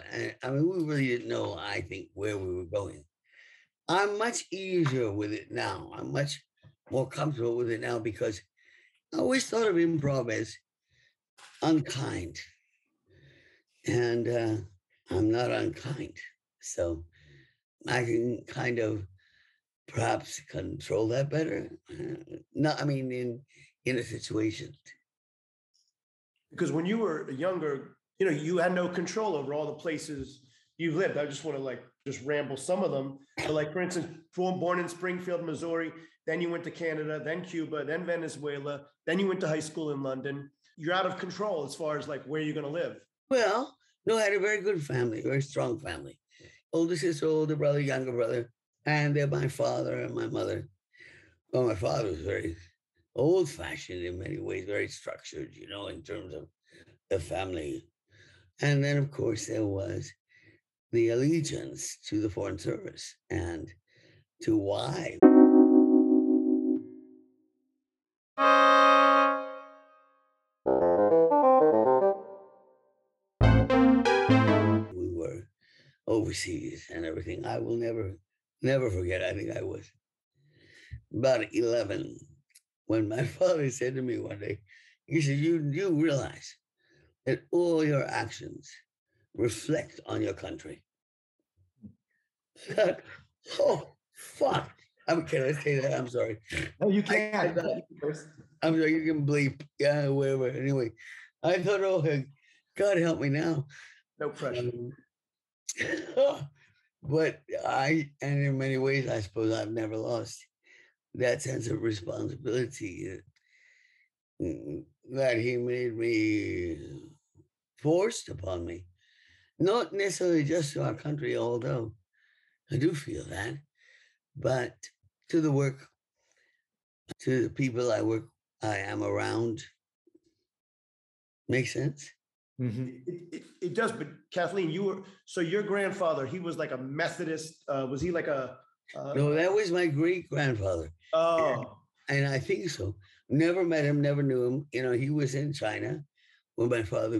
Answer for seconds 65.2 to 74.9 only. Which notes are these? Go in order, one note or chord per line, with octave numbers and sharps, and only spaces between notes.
C4 D4 D#4 F#4
C#4 C5 D#5
C2
F2
G#2
E3
D4
C4
D#3
A2
C3
G3
A1 F2 A2 C5 F#5
A#3 C4
G4 A#4 B4 G5 G#5
A2 C4 C5
G#2 G#3 A3 E4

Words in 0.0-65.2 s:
I mean, we really didn't know. I think where we were going. I'm much easier with it now. I'm much more comfortable with it now because I always thought of improv as unkind, and uh, I'm not unkind, so. I can kind of perhaps control that better. Uh, No, I mean in in a situation. because when you were younger, you know, you had no control over all the places you've lived. I just want to like just ramble some of them. So like for instance, born in Springfield, Missouri, then you went to Canada, then Cuba, then Venezuela, then you went to high school in London. You're out of control as far as like where you're going to live. Well, no, I had a very good family, very strong family. Older sister, older brother, younger brother, and then my father and my mother. Well, my father was very old-fashioned in many ways, very structured, you know, in terms of the family. And then, of course, there was the allegiance to the Foreign Service and to why